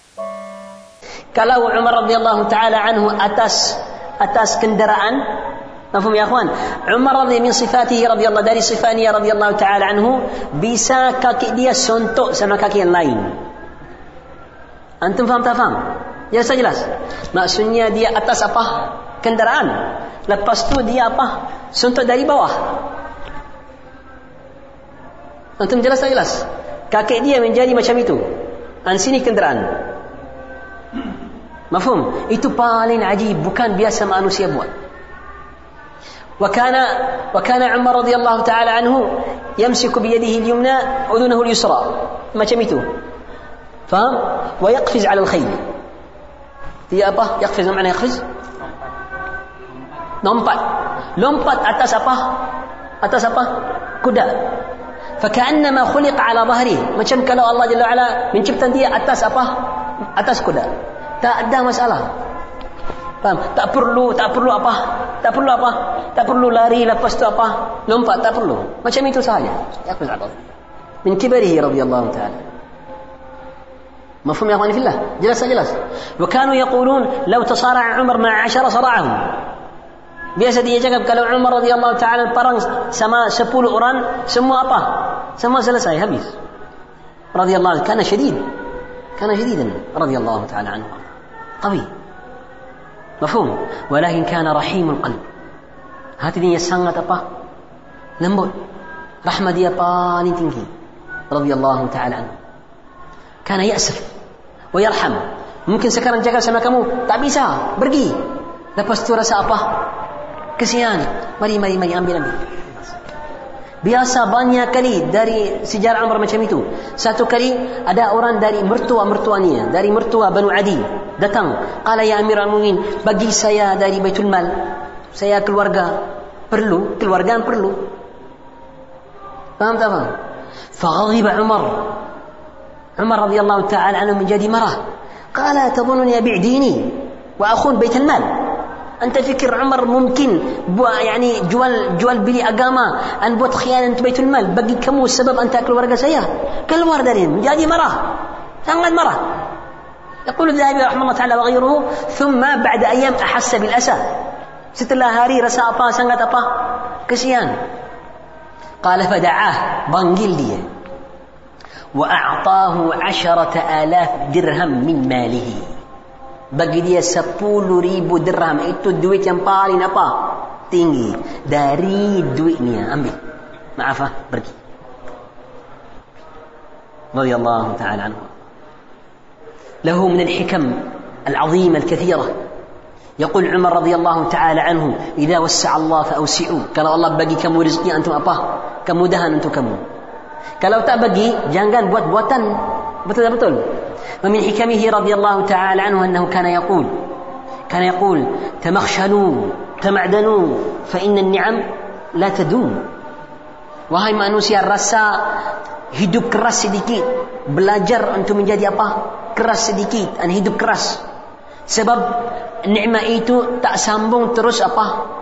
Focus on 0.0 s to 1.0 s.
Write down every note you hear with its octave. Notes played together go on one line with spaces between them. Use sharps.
G3 C#5 E5 C#6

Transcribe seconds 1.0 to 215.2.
kalau Umar radhiyallahu taala anhu atas atas kendaraan Nafum ya akhwan? Umar radhiyallahu min sifatihi radhiyallahu dari sifatnya radhiyallahu taala anhu bisa kaki dia suntuk sama kaki yang lain. Antum faham tak faham? jelas tak jelas maksudnya dia atas apa kendaraan lepas tu dia apa suntuk dari bawah antum jelas tak jelas kaki dia menjadi macam itu dan sini kendaraan mafhum itu paling ajib bukan biasa manusia buat وكان وكان عمر رضي الله تعالى عنه يمسك بيده اليمنى أذنه اليسرى ما جميته فهم ويقفز على الخيل Dia apa? Yaqfiz mana yaqfiz? Lompat. Lompat atas apa? Atas apa? Kuda. Fakannama khuliq ala bahri. Macam kalau Allah Jalla ala mencipta dia atas apa? Atas kuda. Tak ada masalah. Faham? Tak perlu, tak perlu apa? Tak perlu apa? Tak perlu lari lepas tu apa? Lompat tak perlu. Macam itu sahaja. Yaqfiz ala bahri. Min kibarihi radhiyallahu ta'ala. مفهوم يا أخواني في الله؟ جلس جلس وكانوا يقولون لو تصارع عمر مع عشره صرعهم بيسد يجب قالوا عمر رضي الله تعالى طرن سما سبول أوران سمو أبا سما سلسل هبيس. رضي الله كان شديد. كان شديدا رضي الله تعالى عنه. قوي. مفهوم. ولكن كان رحيم القلب. هاتني يا سانغت أبا. لمبول رحمة دي أبا رضي الله تعالى عنه. Karena ya'sir. Wa yarham. Mungkin sekarang jaga sama kamu, tak bisa, pergi. Lepas itu rasa apa? Kesian. Mari, mari, mari, ambil, ambil. Biasa banyak kali dari sejarah Amr macam itu. Satu kali ada orang dari mertua-mertuanya, dari mertua Banu Adi datang. Allah ya Amir al-Mu'min, bagi saya dari Baitul Mal. Saya keluarga perlu, keluarga perlu. Faham tak faham? Faghadhiba عمر رضي الله تعالى عنه menjadi marah قال تظنني أبيع ديني وأخون بيت المال؟ أنت فكر عمر ممكن يعني جوال جوال بلي أقامة أن بوت خيانة بيت المال؟ بقي كم السبب أن تأكل ورقة سيئة كل ورد لهم جادي مرة تنقل مرة يقول الذهبي رحمه الله تعالى وغيره. ثم بعد أيام أحس بالأسى. setelah hari rasa apa sangat apa kesian قال فدعاه. بانجل dia وأعطاه عشرة آلاف درهم من ماله. بقي بقدي سبول ريب درهم إتو دويت ينبالي نبا تنجي داري دويتني أمي معفا بركي رضي الله تعالى عنه له من الحكم العظيمة الكثيرة يقول عمر رضي الله تعالى عنه إذا وسع الله فأوسعوا قال الله بقي كم رزقي أنتم أبا كم دهن أنتم كم kalau tak bagi jangan buat buatan betul betul ومن حكمه رضي الله تعالى عنه أنه كان يقول كان يقول تمخشنوا تمعدنوا فإن النعم لا تدوم Wahai manusia rasa hidup keras sedikit Belajar untuk menjadi apa? Keras sedikit dan hidup keras Sebab nikmat itu tak sambung terus apa?